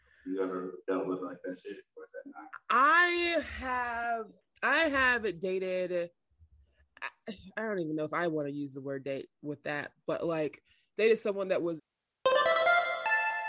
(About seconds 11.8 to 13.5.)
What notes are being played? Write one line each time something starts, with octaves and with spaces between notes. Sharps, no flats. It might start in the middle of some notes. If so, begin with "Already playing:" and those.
C5
D5
E5
E5
F5
A5